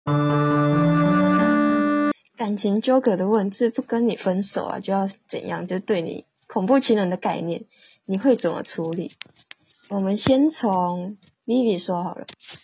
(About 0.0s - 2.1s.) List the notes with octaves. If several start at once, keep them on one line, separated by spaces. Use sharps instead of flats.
D3 D4
D3
D3
E3
F#3
A3 D4
G#3